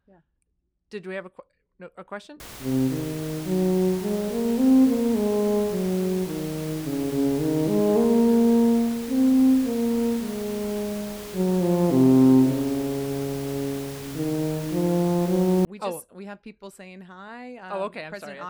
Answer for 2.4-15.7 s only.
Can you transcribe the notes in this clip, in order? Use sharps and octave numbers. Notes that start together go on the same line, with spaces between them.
C3
D#3
F#3
G#3
A#3
C4
A#3
G#3
F#3
D#3
C#3
C#3
D#3
G#3
A#3
C4
A#3
G#3
F#3
F3
C3
C#3
D#3
F3
F#3